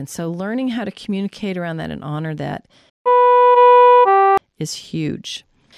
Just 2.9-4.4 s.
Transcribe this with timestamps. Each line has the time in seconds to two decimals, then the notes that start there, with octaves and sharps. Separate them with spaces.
3.06 B4
3.56 B4
4.06 G4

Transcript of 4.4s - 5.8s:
is huge.